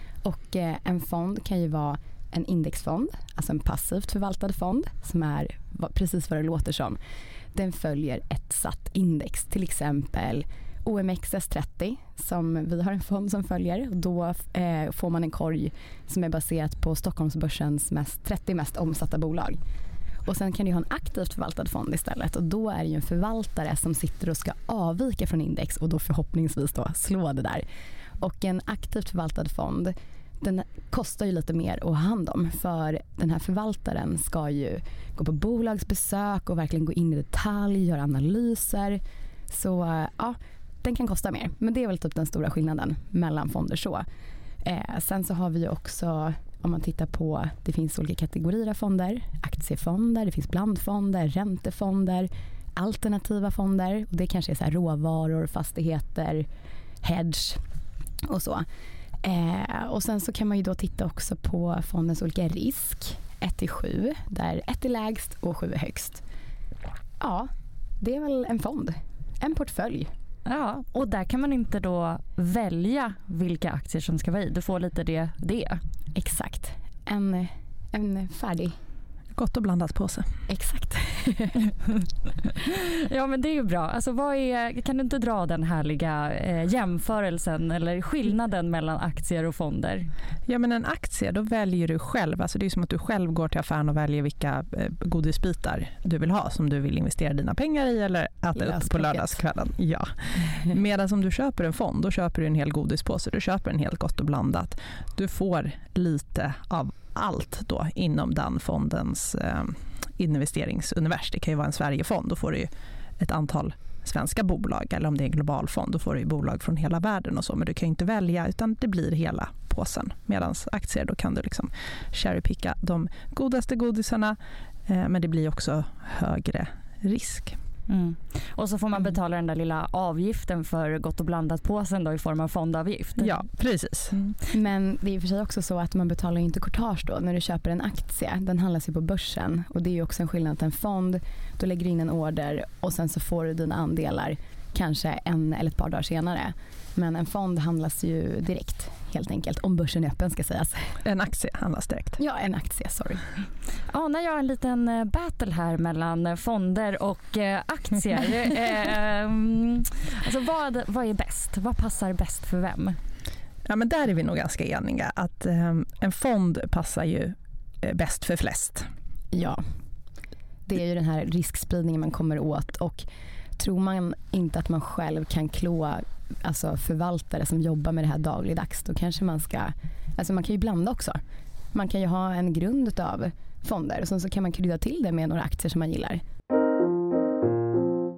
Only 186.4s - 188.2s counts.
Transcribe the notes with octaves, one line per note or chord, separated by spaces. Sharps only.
C4 D#4 A#4
F3
C4 D#4 A#4
A#2
F3 C4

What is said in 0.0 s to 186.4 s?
och eh, en fond kan ju vara en indexfond, alltså en passivt förvaltad fond som är precis vad det låter som. Den följer ett satt index, till exempel OMXS30 som vi har en fond som följer. Då eh, får man en korg som är baserat på Stockholmsbörsens mest, 30 mest omsatta bolag. Och sen kan du ha en aktivt förvaltad fond istället och då är det ju en förvaltare som sitter och ska avvika från index och då förhoppningsvis då slå det där. Och en aktivt förvaltad fond den kostar ju lite mer att ha hand om för den här förvaltaren ska ju gå på bolagsbesök och verkligen gå in i detalj, göra analyser. Så ja, den kan kosta mer. Men det är väl typ den stora skillnaden mellan fonder så. Eh, sen så har vi ju också om man tittar på, det finns olika kategorier av fonder. Aktiefonder, det finns blandfonder, räntefonder, alternativa fonder. Och det kanske är så råvaror, fastigheter, hedge och så. Eh, och sen så kan man ju då titta också på fondens olika risk. 1 till 7, där 1 är lägst och 7 är högst. Ja, det är väl en fond. En portfölj Ja, och där kan man inte då välja vilka aktier som ska vara i. Du får lite det. det. Exakt. En, en färdig Gott och blandat påse. Exakt. ja men det är ju bra. Alltså, vad är, kan du inte dra den härliga eh, jämförelsen eller skillnaden mellan aktier och fonder? Ja men en aktie då väljer du själv. Alltså, det är som att du själv går till affären och väljer vilka eh, godisbitar du vill ha som du vill investera dina pengar i eller äta upp på lördagskvällen. Ja. Medan om du köper en fond då köper du en hel godispåse. Du köper en helt gott och blandat. Du får lite av allt då inom den fondens eh, investeringsuniversum. Det kan ju vara en Sverigefond, då får du ett antal svenska bolag eller om det är en global fond, då får du bolag från hela världen och så. Men du kan inte välja utan det blir hela påsen. Medan aktier, då kan du liksom cherrypicka de godaste godisarna eh, men det blir också högre risk. Mm. Och så får man mm. betala den där lilla avgiften för Gott och blandat-påsen i form av fondavgift. Ja, precis. Mm. Men det är i och för sig också så att man betalar inte courtage då när du köper en aktie. Den handlas ju på börsen och det är ju också en skillnad till en fond. Då lägger du in en order och sen så får du dina andelar kanske en eller ett par dagar senare. Men en fond handlas ju direkt helt enkelt, om börsen är öppen ska sägas. En aktie handlas direkt. Ja, en aktie, sorry. Anar jag en liten eh, battle här mellan eh, fonder och eh, aktier. Ehm, alltså vad, vad är bäst? Vad passar bäst för vem? Ja, men där är vi nog ganska eniga. Att um, en fond passar ju bäst för flest. Ja, det är ju den här riskspridningen man kommer åt och tror man inte att man själv kan klå alltså förvaltare som jobbar med det här dagligdags, då kanske man ska, alltså man kan ju blanda också. Man kan ju ha en grund av fonder och sen så kan man krydda till det med några aktier som man gillar.